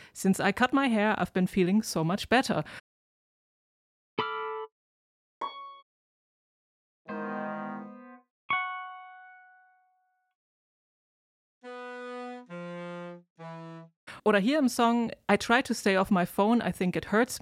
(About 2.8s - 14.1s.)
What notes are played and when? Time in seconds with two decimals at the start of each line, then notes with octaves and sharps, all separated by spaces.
4.19 A4 B5 D6 E6 F6
5.41 C#6
7.09 E2 D#3 G#3 B3 C5
8.50 F#5 C#6
11.64 B3
12.49 F3
13.40 E3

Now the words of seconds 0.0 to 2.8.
Since I cut my hair, I've been feeling so much better.